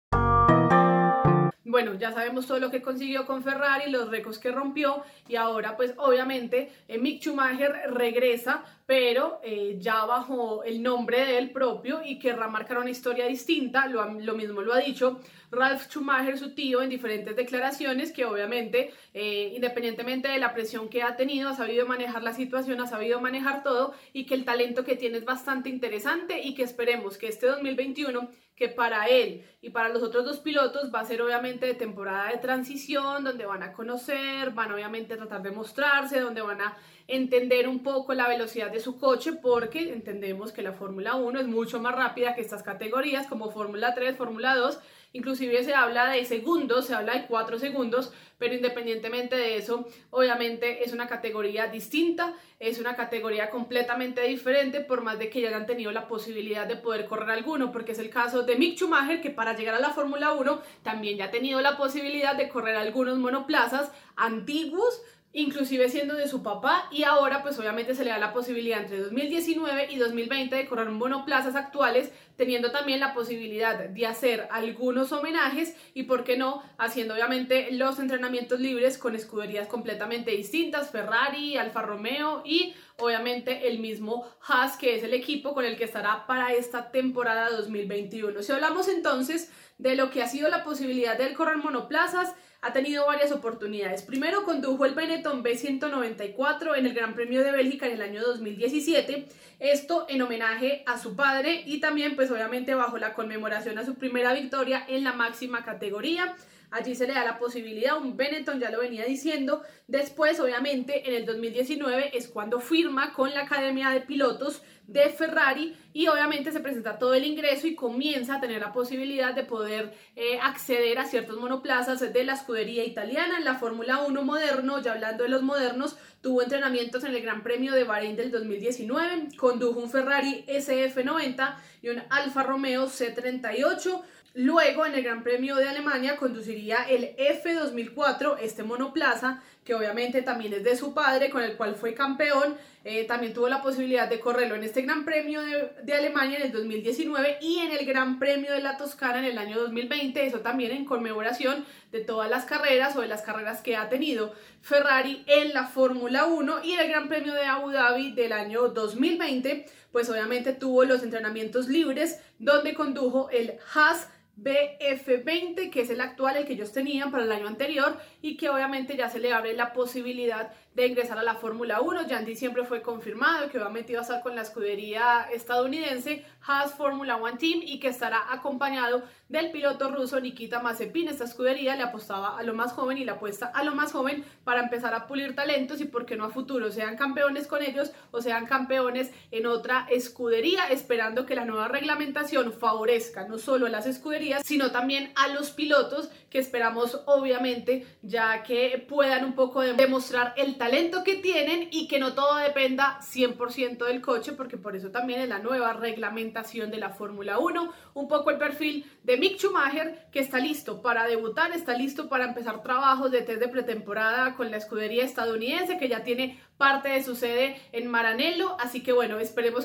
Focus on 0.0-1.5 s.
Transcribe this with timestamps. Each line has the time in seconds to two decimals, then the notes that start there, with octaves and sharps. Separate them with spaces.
0.13 F#1 A#3
0.48 B2 E3 D#5
0.70 F3 C4 D5
1.25 D3 F3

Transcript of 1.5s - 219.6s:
Bueno, ya sabemos todo lo que consiguió con Ferrari, los récords que rompió, y ahora, pues, obviamente, eh, Mick Schumacher regresa pero eh, ya bajo el nombre de él propio y querrá marcar una historia distinta, lo, mismo lo ha dicho Ralph Schumacher, su tío, en diferentes declaraciones, que obviamente, eh, independientemente de la presión que ha tenido, ha sabido manejar la situación, ha sabido manejar todo y que el talento que tiene es bastante interesante y que esperemos que este 2021 que para él y para los otros dos pilotos va a ser obviamente de temporada de transición, donde van a conocer, van obviamente a tratar de mostrarse, donde van a entender un poco la velocidad de su coche, porque entendemos que la Fórmula 1 es mucho más rápida que estas categorías como Fórmula 3, Fórmula 2, inclusive se habla de segundos, se habla de cuatro segundos, pero independientemente de eso, obviamente es una categoría distinta, es una categoría completamente diferente, por más de que ya hayan tenido la posibilidad de poder correr alguno, porque es el caso de Mick Schumacher, que para llegar a la Fórmula 1 también ya ha tenido la posibilidad de correr algunos monoplazas antiguos, inclusive siendo de su papá y ahora pues obviamente se le da la posibilidad entre 2019 y 2020 de correr monoplazas actuales teniendo también la posibilidad de hacer algunos homenajes y, por qué no, haciendo obviamente los entrenamientos libres con escuderías completamente distintas, Ferrari, Alfa Romeo y obviamente el mismo Haas, que es el equipo con el que estará para esta temporada 2021. Si hablamos entonces de lo que ha sido la posibilidad del correr monoplazas, ha tenido varias oportunidades. Primero condujo el Benetton B194 en el Gran Premio de Bélgica en el año 2017, esto en homenaje a su padre y también pues obviamente bajo la conmemoración a su primera victoria en la máxima categoría. Allí se le da la posibilidad, un Benetton ya lo venía diciendo. Después, obviamente, en el 2019 es cuando firma con la Academia de Pilotos de Ferrari y obviamente se presenta todo el ingreso y comienza a tener la posibilidad de poder eh, acceder a ciertos monoplazas de la escudería italiana. En la Fórmula 1 moderno, ya hablando de los modernos, tuvo entrenamientos en el Gran Premio de Bahrein del 2019, condujo un Ferrari SF90 y un Alfa Romeo C38 Luego, en el Gran Premio de Alemania, conduciría el F2004, este monoplaza, que obviamente también es de su padre, con el cual fue campeón. Eh, también tuvo la posibilidad de correrlo en este Gran Premio de, Alemania en el 2019 y en el Gran Premio de la Toscana en el año 2020. Eso también en conmemoración de todas las carreras o de las carreras que ha tenido Ferrari en la Fórmula 1 y el Gran Premio de Abu Dhabi del año 2020. Pues obviamente tuvo los entrenamientos libres donde condujo el Haas BF20, que es el actual, el que ellos tenían para el año anterior y que obviamente ya se le abre la posibilidad de ingresar a la Fórmula 1. Ya diciembre fue confirmado que obviamente iba a estar con la escudería estadounidense Haas Formula One Team y que estará acompañado del piloto ruso Nikita Mazepin. Esta escudería le apostaba a lo más joven y le apuesta a lo más joven para empezar a pulir talentos y por qué no a futuro sean campeones con ellos o sean campeones en otra escudería, esperando que la nueva reglamentación favorezca no solo a las escuderías, sino también a los pilotos que esperamos obviamente ya que puedan un poco demostrar el talento que tienen y que no todo dependa 100% del coche, porque por eso también es la nueva reglamentación de la Fórmula 1, un poco el perfil de Mick Schumacher, que está listo para debutar, está listo para empezar trabajos de test de pretemporada con la escudería estadounidense, que ya tiene parte de su sede en Maranello, así que bueno, esperemos